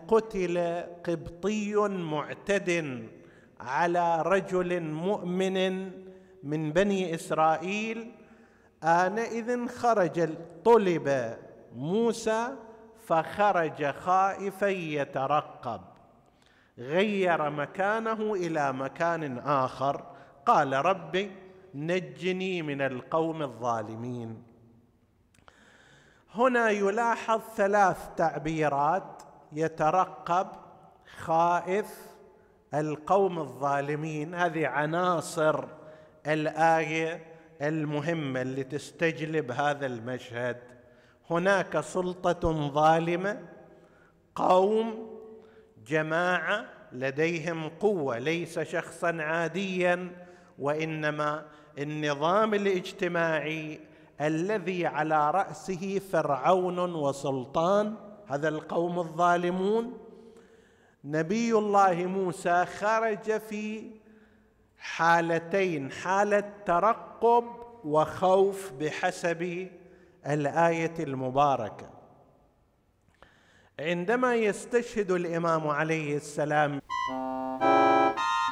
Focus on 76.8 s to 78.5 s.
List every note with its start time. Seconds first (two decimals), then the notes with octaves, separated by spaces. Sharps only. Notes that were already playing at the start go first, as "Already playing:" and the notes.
76.90 B5 C6
77.07 C3
77.61 A#2 C#3 E4 G5
78.17 A5 A#5 C6 D#6 F6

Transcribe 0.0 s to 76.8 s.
قتل قبطي معتد على رجل مؤمن من بني إسرائيل. آنئذ خرج طلب موسى فخرج خائفا يترقب. غير مكانه إلى مكان آخر. قال ربي نجني من القوم الظالمين. هنا يلاحظ ثلاث تعبيرات يترقب خائف القوم الظالمين. هذه عناصر الآية المهمة اللي تستجلب هذا المشهد. هناك سلطة ظالمة قوم جماعة لديهم قوة ليس شخصا عاديا وإنما النظام الاجتماعي الذي على رأسه فرعون وسلطان هذا القوم الظالمون. نبي الله موسى خرج في حالتين حاله ترقب وخوف بحسب الآية المباركة. عندما يستشهد الإمام عليه السلام